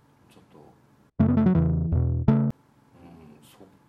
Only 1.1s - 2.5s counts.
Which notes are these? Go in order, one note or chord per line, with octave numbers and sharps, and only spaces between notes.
F#2 C#3 A3
B3
A3
F#3
E2 C#3 E3
E2 B2
C#3 A3